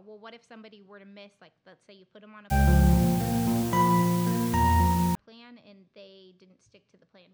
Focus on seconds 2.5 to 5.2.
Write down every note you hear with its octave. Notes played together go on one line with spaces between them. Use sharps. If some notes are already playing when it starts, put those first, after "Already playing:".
Already playing: C#2 G5
F3
A#2
A#3
A#2
F3 B5
A#2
A#3
E2 A#5
F3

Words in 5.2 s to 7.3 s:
plan and they didn't stick to the plan?